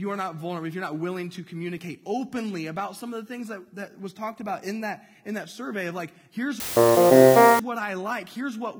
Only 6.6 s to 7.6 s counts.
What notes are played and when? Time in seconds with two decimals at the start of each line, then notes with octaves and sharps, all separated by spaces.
6.76 A#2
6.97 F3
7.11 C3
7.35 A#3